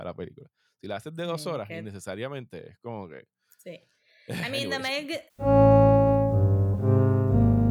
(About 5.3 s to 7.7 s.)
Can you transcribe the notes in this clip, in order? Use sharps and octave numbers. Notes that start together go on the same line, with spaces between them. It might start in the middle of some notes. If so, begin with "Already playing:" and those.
A1 C#4
G2
G#2 C3
G#1 A#3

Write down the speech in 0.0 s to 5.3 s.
la película. Si la haces de dos horas, innecesariamente es como que. Sí. I mean, The. Meg